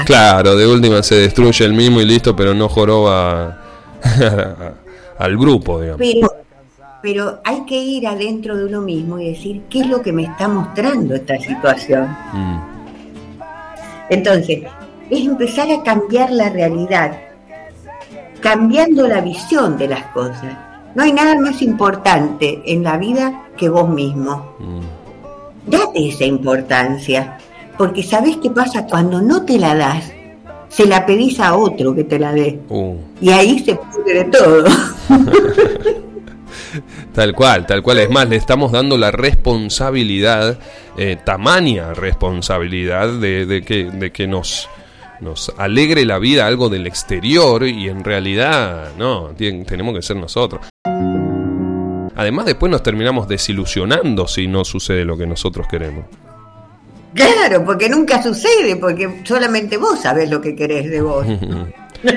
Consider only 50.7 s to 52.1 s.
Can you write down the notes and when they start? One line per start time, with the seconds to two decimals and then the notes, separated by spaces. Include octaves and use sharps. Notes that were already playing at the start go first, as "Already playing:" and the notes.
50.85 F#3 F5
50.99 F#2
51.15 D#3
51.29 F#2
51.44 F#2
51.58 F#3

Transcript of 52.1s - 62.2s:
Además, después nos terminamos desilusionando si no sucede lo que nosotros queremos. Claro, porque nunca sucede, porque solamente vos sabés lo que querés de vos.